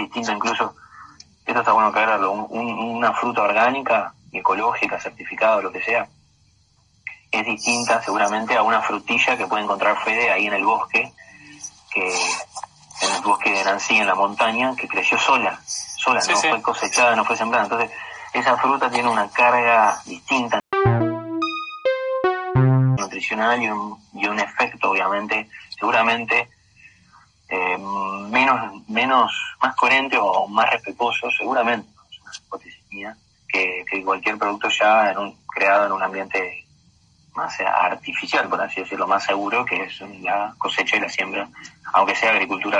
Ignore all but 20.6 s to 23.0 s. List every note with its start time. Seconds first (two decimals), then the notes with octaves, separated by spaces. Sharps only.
20.73 G4
20.85 A#2
21.00 E4
21.42 D#6
21.85 C5
22.24 F#4
22.55 C3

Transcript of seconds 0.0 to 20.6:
distinto incluso esto está bueno aclararlo, una fruta orgánica, ecológica, certificada, lo que sea, es distinta seguramente a una frutilla que puede encontrar Fede ahí en el bosque, que en el bosque de Nancy, en la montaña, que creció sola, sola, no fue cosechada, no fue sembrada. Entonces, esa fruta tiene una carga distinta